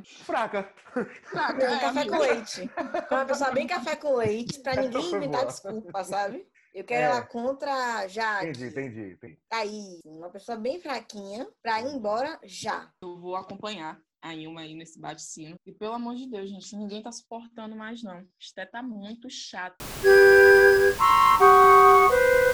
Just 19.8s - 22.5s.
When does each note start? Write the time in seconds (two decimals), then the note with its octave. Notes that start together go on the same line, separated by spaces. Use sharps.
20.03 G4 B4 G#6
20.99 A#5 C6 C#6 E6
21.40 G4 F#5 C#6 D#6
22.09 B4 C5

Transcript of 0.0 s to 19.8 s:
Fraca. Fraca. É, café com leite. Uma pessoa bem café com leite, pra ninguém inventar desculpa, sabe? Eu quero é. ela contra já. Entendi, entendi, entendi. Aí, uma pessoa bem fraquinha pra ir embora já. Eu vou acompanhar a Ilma aí nesse bate-sino. E pelo amor de Deus, gente, ninguém tá suportando mais, não. Esté tá muito chata.